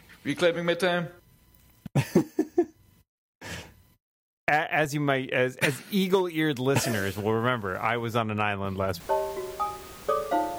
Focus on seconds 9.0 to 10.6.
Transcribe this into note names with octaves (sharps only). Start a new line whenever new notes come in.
G4 C#5 D#5 A5
F#4
G#5 D#6
G#4 A4 C#5 D5 D6 D#6
D#4 F4 C5 C#5 F5